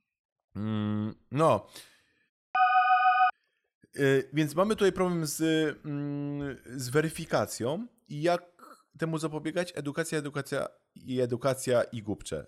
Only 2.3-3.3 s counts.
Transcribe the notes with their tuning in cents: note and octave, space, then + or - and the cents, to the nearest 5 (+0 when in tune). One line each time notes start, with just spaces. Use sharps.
F#5 +10 D#6 +0